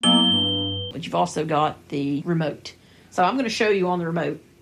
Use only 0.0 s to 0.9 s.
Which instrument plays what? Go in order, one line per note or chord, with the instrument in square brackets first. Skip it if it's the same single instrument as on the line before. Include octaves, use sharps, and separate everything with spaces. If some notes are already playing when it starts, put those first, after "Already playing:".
[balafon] F#3 B3 E4 [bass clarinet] A#3 [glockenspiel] G7
[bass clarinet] G2